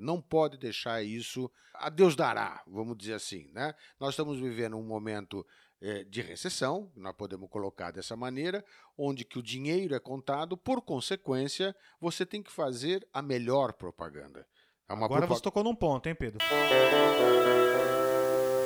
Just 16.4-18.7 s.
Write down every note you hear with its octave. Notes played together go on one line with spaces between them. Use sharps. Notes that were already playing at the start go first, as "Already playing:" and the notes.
Already playing: E4
D3
C3
D3
B2
B2
C3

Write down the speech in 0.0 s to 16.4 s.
Não pode deixar isso a Deus dará, vamos dizer assim. Né? Nós estamos vivendo um momento é, de recessão, nós podemos colocar dessa maneira, onde que o dinheiro é contado, por consequência, você tem que fazer a melhor propaganda. É Agora você tocou num ponto, hein, Pedro?